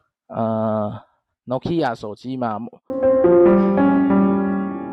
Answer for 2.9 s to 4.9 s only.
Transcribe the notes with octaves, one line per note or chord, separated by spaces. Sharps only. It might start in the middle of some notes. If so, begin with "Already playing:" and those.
Already playing: C4 C#4
C4
F3
G3
C#4
G3